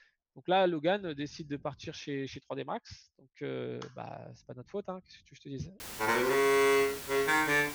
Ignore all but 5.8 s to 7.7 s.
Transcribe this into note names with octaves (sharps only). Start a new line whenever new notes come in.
A2
A#2
B2
C3
C#3
C#3
D#3
D3